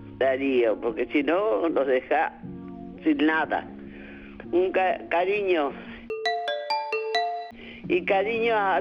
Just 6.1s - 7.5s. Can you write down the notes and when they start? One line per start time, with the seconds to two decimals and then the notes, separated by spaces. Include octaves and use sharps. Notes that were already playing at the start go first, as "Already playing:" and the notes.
Already playing: A4
6.26 F5
6.48 D5
6.70 A5
6.92 A4
7.15 F5